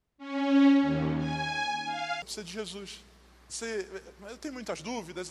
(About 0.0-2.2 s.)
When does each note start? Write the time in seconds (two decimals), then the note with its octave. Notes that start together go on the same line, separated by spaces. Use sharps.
0.18 C#4
0.82 D#2
1.17 G#5
1.85 F5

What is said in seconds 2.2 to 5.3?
precisa de Jesus. Você, eu tenho muitas dúvidas